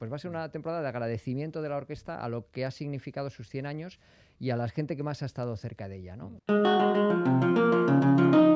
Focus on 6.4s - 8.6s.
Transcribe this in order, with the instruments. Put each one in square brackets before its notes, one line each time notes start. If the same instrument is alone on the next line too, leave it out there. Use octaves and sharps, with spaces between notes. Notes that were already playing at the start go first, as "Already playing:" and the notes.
[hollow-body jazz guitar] G#3
F#4
G#3
G#3
F3
C3
F3
A#3
F3
C#3
C#3
F3
D#4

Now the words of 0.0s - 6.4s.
Pues va a ser una temporada de agradecimiento de la orquesta a lo que ha significado sus 100 años y a la gente que más ha estado cerca de ella. ¿no?